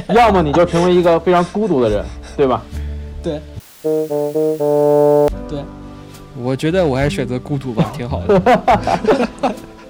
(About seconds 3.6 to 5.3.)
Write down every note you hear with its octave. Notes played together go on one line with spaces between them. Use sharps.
D#3
D3
D#3
D3